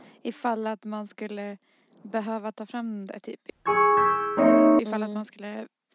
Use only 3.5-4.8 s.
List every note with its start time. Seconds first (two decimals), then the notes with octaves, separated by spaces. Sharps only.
3.65 G#4 G#5 C#6 E6 G#6
3.97 D6 E6 G6 G#6 B6
4.37 A#3 C4 D#4 C#5 D#5 E5